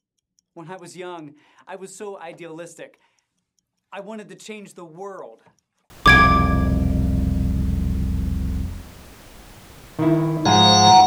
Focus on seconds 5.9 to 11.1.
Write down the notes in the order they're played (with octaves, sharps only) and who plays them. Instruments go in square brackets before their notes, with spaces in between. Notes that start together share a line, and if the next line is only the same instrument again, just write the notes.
[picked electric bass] E1 C2 F2 [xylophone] D6 G#6 D7
[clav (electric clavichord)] D#3 E4
[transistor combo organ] G#2 [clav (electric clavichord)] F3 F5 G#5 [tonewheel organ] F#5 A#5